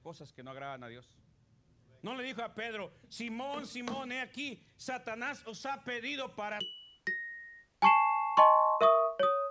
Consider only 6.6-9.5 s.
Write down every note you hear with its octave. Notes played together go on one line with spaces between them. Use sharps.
F#7
A#6
G#5 A5 C#6 C7 E7
D#5 G#5 A5 C6 C#6
A#4 E5 C#6 D#6
C#5 D#6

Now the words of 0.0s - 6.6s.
cosas que no agradan a Dios. No le dijo a Pedro, Simón, Simón, he aquí, Satanás os ha pedido para